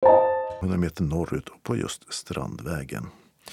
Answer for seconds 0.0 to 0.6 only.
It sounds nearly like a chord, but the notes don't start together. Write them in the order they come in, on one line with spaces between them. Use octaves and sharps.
C5 A5 D#5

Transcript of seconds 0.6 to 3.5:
hundra meter norrut på just Strandvägen.